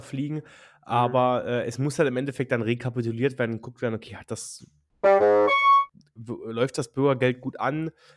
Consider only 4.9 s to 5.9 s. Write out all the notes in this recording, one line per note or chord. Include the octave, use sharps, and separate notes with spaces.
G3
G#2
C#6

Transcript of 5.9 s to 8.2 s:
läuft das Bürgergeld gut an?